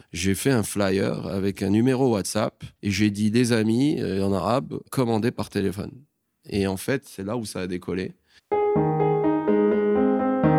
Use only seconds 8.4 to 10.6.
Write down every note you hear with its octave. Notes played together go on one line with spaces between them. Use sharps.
G#4
D#3
G#4
D#4
G#3
G#3
C4
C4
D#3